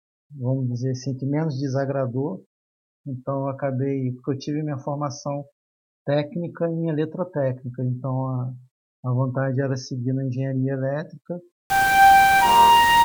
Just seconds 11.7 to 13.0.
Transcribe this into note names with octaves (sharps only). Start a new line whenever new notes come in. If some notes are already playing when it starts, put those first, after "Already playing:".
Already playing: G5
G3 A#3 F4 A#5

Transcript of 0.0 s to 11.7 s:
vamos dizer assim, que menos desagradou. Então eu acabei, porque eu tive minha formação técnica em eletrotécnica, então a, a vontade era seguir na engenharia elétrica,